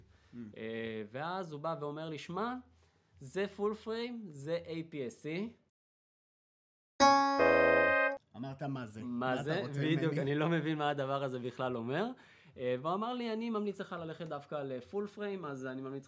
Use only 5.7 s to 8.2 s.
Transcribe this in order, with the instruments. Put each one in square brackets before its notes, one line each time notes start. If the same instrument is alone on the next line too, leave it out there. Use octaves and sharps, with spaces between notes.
[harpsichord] C#4
[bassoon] E2 [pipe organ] C5 D#5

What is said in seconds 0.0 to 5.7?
Mm. אה, ואז הוא בא ואומר לי, שמע, זה full frame, זה APS-C,